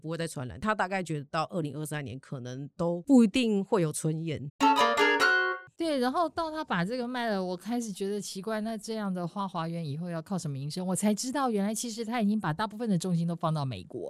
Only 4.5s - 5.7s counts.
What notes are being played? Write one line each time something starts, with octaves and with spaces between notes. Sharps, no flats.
C#4 A4
A#3 D5 B5 D#6
D4 G#4 A#4
F#4 C5 F6 F#6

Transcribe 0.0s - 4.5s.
不会再传染，他大概觉得到二零二三年可能都不一定会有春宴。